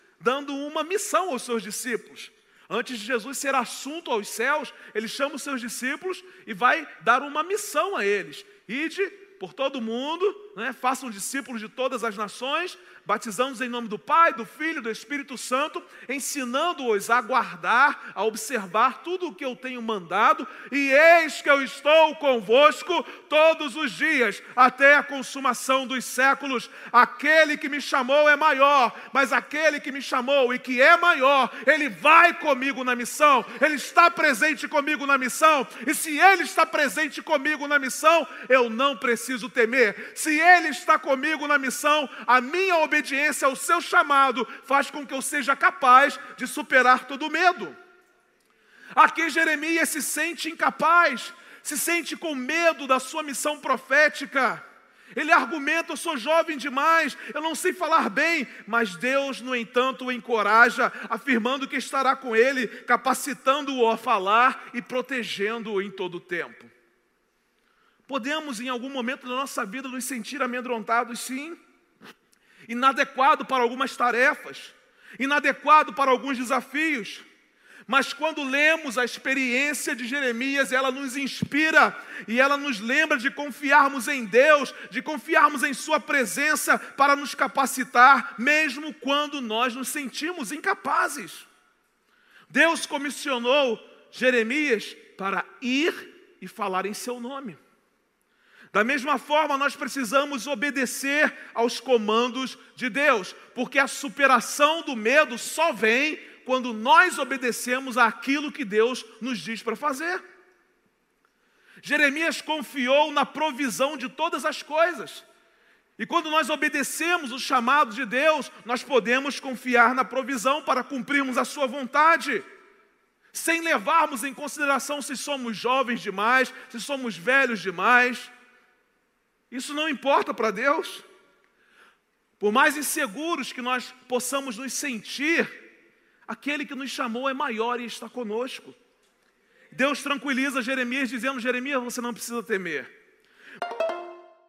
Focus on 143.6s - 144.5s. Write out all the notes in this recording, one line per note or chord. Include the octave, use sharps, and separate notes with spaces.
F5
A#4
E5
F4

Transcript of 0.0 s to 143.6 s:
dando uma missão aos seus discípulos. Antes de Jesus ser assunto aos céus, ele chama os seus discípulos e vai dar uma missão a eles. Ide por todo mundo, né? façam discípulos de todas as nações, batizando-os em nome do Pai, do Filho do Espírito Santo, ensinando-os a guardar, a observar tudo o que eu tenho mandado, e eis que eu estou convosco todos os dias, até a consumação dos séculos. Aquele que me chamou é maior, mas aquele que me chamou e que é maior, ele vai comigo na missão, ele está presente comigo na missão, e se ele está presente comigo na missão, eu não preciso temer. Se ele está comigo na missão, a minha obrigação obediência ao seu chamado faz com que eu seja capaz de superar todo medo. Aqui Jeremias se sente incapaz, se sente com medo da sua missão profética. Ele argumenta: Eu sou jovem demais, eu não sei falar bem, mas Deus, no entanto, o encoraja, afirmando que estará com ele, capacitando-o a falar e protegendo-o em todo o tempo. Podemos, em algum momento da nossa vida, nos sentir amedrontados, sim inadequado para algumas tarefas, inadequado para alguns desafios. Mas quando lemos a experiência de Jeremias, ela nos inspira e ela nos lembra de confiarmos em Deus, de confiarmos em Sua presença para nos capacitar, mesmo quando nós nos sentimos incapazes. Deus comissionou Jeremias para ir e falar em seu nome. Da mesma forma, nós precisamos obedecer aos comandos de Deus, porque a superação do medo só vem quando nós obedecemos àquilo que Deus nos diz para fazer. Jeremias confiou na provisão de todas as coisas. E quando nós obedecemos o chamado de Deus, nós podemos confiar na provisão para cumprirmos a sua vontade, sem levarmos em consideração se somos jovens demais, se somos velhos demais. Isso não importa para Deus. Por mais inseguros que nós possamos nos sentir, aquele que nos chamou é maior e está conosco. Deus tranquiliza Jeremias, dizendo: Jeremias, você não precisa temer.